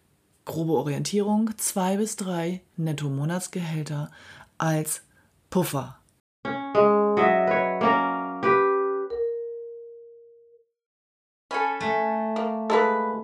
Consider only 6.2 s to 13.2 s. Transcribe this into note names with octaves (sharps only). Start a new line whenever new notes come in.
C#4
G#3
F#3 D#5 E5
B4 C#5
A#3 C#4 A#4
G4 B4
A#4
C#4 A4 G#5 B5
A3
A#3
G#3 A#3 A4 B4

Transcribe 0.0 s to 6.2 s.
grobe Orientierung, zwei bis drei Netto-Monatsgehälter als Puffer